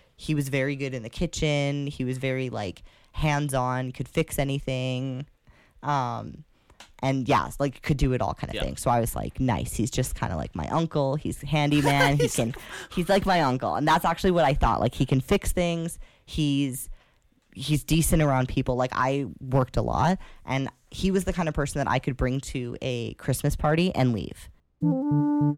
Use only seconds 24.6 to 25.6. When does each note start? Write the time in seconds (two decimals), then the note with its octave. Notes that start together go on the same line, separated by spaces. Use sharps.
24.82 E3 D4
24.92 C4
25.02 D4
25.11 D3
25.41 D3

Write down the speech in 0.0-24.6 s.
he was very good in the kitchen. He was very like hands on, could fix anything. Um, and yeah, like could do it all kind of thing. So I was like, nice. He's just kind of like my uncle. He's handyman. he can, he's like my uncle, and that's actually what I thought. Like he can fix things. He's he's decent around people. Like I worked a lot, and he was the kind of person that I could bring to a Christmas party and leave.